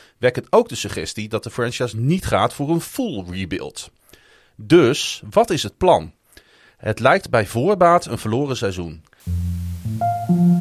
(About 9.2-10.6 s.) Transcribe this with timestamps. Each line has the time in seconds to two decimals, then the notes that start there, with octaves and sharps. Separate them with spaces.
9.27 F2
9.85 A2
10.01 F5
10.29 F3